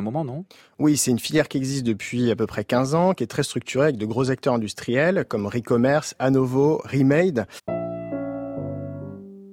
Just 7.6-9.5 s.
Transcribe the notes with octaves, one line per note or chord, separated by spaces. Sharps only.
A#1 E5
C#4
G1
G3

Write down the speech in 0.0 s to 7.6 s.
un moment, non? Oui, c'est une filière qui existe depuis à peu près 15 ans, qui est très structurée avec de gros acteurs industriels comme Recommerce, Anovo, Remake